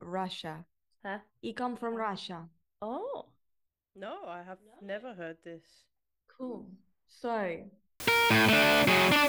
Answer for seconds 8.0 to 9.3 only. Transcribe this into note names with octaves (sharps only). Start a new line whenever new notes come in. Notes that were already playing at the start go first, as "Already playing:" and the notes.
A#4
A2
A3 D4
F#3 G#4
D4 D5